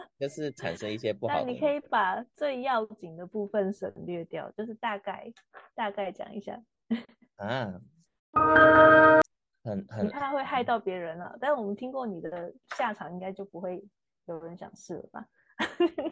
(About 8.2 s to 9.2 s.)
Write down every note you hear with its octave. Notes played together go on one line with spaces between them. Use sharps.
D#4 A#4 D#5 D#6
G6
G6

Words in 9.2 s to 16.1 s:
很 很，你怕会害到别人了，啊。但是我们听过你的下场，应该就不会有人想试了吧？